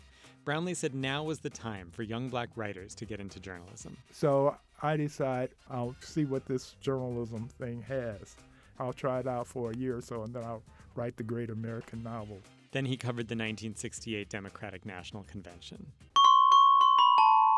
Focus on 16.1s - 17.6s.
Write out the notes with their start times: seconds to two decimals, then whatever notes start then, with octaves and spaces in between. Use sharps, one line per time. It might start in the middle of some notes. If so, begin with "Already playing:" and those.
16.16 C#6
16.24 C6
16.52 C#6
16.81 C6
16.99 B5
17.18 A5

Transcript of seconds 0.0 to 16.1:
Brownlee said now was the time for young black writers to get into journalism. So I decide I'll see what this journalism thing has. I'll try it out for a year or so, and then I'll write the great American novel. Then he covered the 1968 Democratic National Convention.